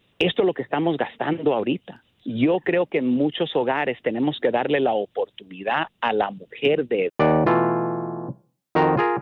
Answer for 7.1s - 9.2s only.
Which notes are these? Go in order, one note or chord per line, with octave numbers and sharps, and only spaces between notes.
D#2 D5 F#5
B2 E3 A3 F4
F2 D#3 F#4 A#4 C5 A#5
F4 G#4 A#4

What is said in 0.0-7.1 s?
esto es lo que estamos gastando ahorita. Yo creo que en muchos hogares tenemos que darle la oportunidad a la mujer de